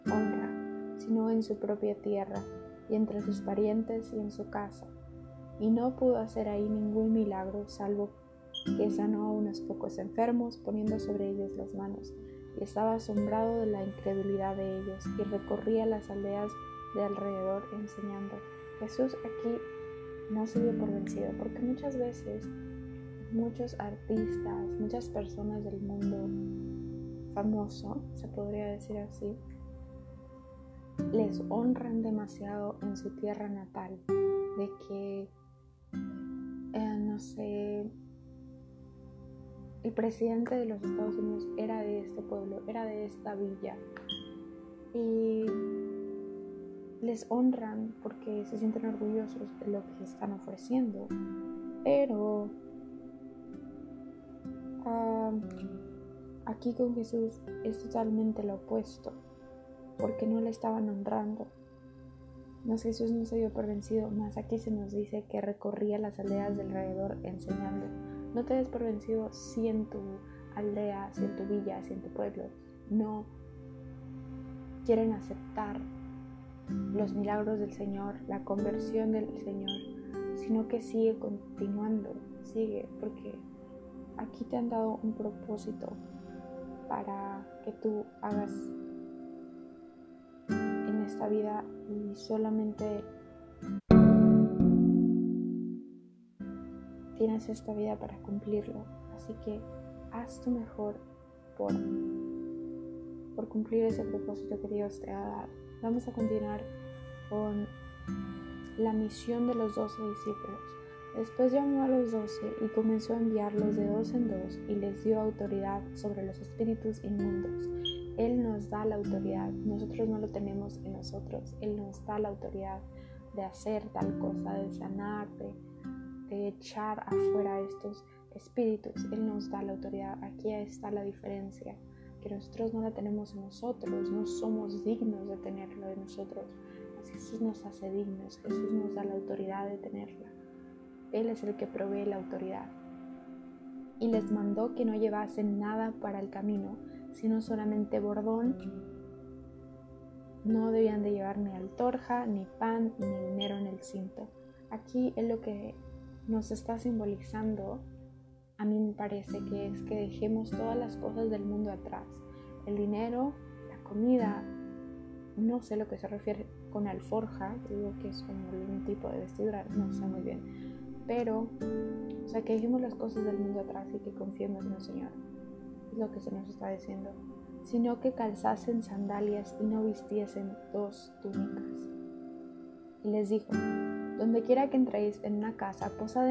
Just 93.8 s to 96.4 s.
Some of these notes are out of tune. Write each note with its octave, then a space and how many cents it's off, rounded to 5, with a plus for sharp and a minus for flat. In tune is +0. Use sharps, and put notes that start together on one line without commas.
D3 -20 F#3 +0 A3 -10
F3 +40 A#3 +0 C#4 +0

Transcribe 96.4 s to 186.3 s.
tienes esta vida para cumplirlo. Así que haz tu mejor por, por cumplir ese propósito que Dios te ha dado. Vamos a continuar con la misión de los doce discípulos. Después llamó a los doce y comenzó a enviarlos de dos en dos y les dio autoridad sobre los espíritus inmundos. Él nos da la autoridad, nosotros no lo tenemos en nosotros, Él nos da la autoridad de hacer tal cosa, de sanar, de, de echar afuera estos espíritus. Él nos da la autoridad. Aquí está la diferencia, que nosotros no la tenemos en nosotros, no somos dignos de tenerlo en nosotros. Jesús nos hace dignos, Jesús nos da la autoridad de tenerla. Él es el que provee la autoridad. Y les mandó que no llevasen nada para el camino, sino solamente bordón. No debían de llevar ni altorja, ni pan, ni dinero en el cinto. Aquí es lo que nos está simbolizando a mí me parece que es que dejemos todas las cosas del mundo atrás. El dinero, la comida, no sé lo que se refiere con alforja, digo que es como algún tipo de vestidura, no sé muy bien. Pero, o sea, que dejemos las cosas del mundo atrás y que confiemos en el Señor. Es lo que se nos está diciendo. Sino que calzasen sandalias y no vistiesen dos túnicas. Y les dijo, donde quiera que entréis en una casa, posad